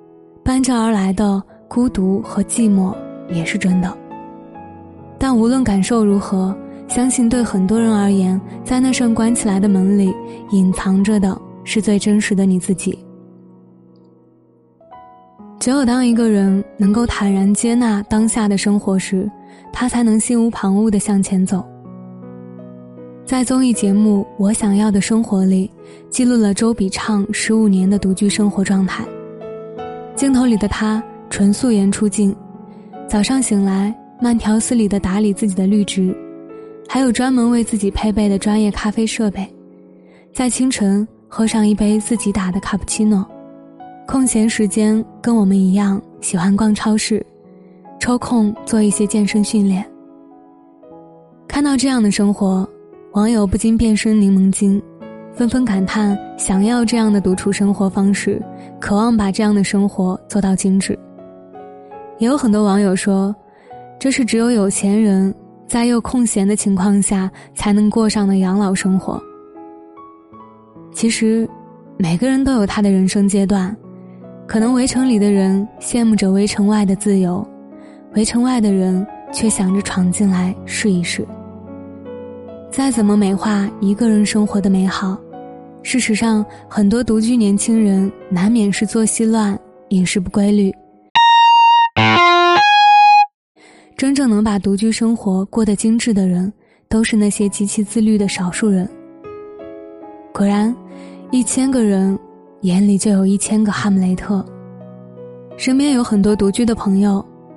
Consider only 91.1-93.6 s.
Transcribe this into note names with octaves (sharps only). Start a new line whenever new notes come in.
A#5
A2
F4
G#5